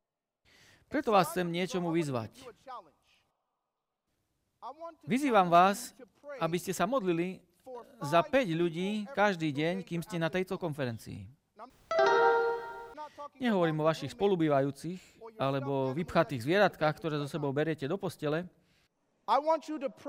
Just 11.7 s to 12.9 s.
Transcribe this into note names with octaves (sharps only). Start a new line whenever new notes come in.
E5
G4
A#4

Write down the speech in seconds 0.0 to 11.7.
Preto vás chcem niečomu vyzvať. Vyzývam vás, aby ste sa modlili za 5 ľudí každý deň, kým ste na tejto konferencii.